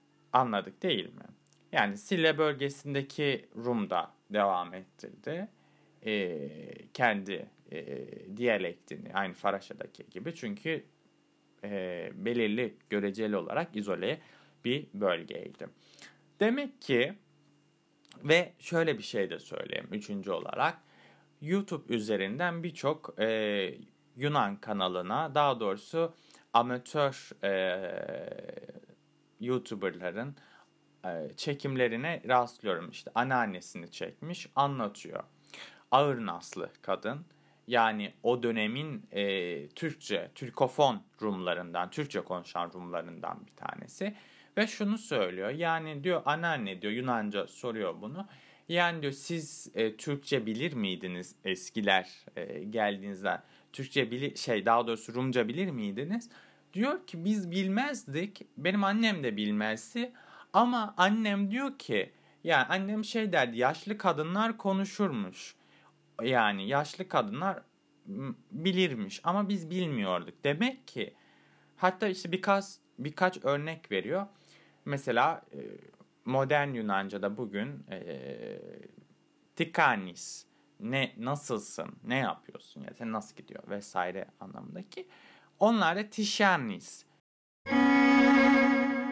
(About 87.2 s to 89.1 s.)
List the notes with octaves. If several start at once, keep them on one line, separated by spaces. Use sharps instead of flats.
B3 C#4